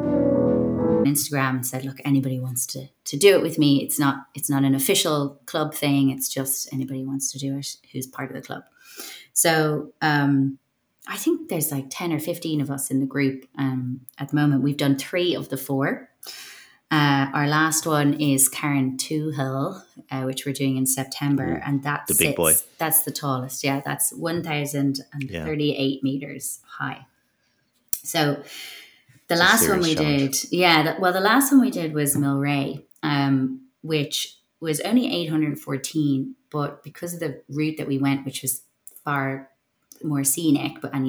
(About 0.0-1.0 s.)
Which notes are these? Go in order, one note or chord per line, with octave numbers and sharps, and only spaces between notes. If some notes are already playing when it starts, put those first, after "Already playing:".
Already playing: E2 B2 F#3 D4
C#4
E2 B2 G#3
G#2 E3 A3